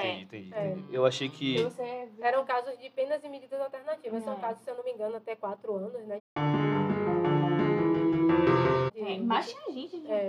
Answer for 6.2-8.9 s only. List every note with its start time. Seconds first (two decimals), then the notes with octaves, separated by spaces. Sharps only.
6.36 D3
6.54 G#3
6.72 G2
6.90 G#3
7.06 F3
7.24 D3
7.42 F3
7.59 G#3
7.78 E3
7.94 E3
8.12 E3
8.29 F2
8.47 C3
8.65 C3